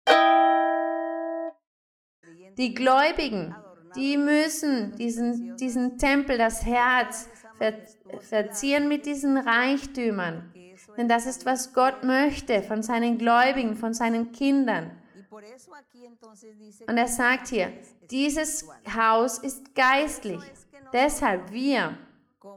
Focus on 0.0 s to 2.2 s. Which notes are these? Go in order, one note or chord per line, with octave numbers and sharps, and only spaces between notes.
E4 C5 D#5 G5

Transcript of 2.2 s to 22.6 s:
Die Gläubigen, die müssen diesen, diesen Tempel, das Herz, verzieren mit diesen Reichtümern. Denn das ist, was Gott möchte von seinen Gläubigen, von seinen Kindern. Und er sagt hier, dieses Haus ist geistlich. Deshalb wir,